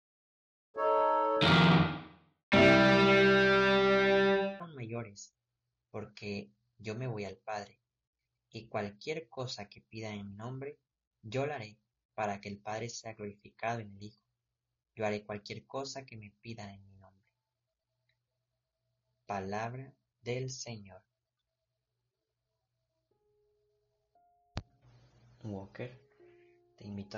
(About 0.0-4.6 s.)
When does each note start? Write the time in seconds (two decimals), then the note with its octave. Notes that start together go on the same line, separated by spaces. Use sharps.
0.77 D#4 A4 C#5
1.43 F2 D#3 A#4
2.53 C2 G3 E5